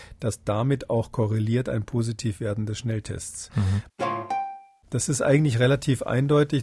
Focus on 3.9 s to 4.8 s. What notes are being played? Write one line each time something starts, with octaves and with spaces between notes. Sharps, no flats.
A2 F4 C#5 F5 C6
G5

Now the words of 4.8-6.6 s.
Das ist eigentlich relativ eindeutig.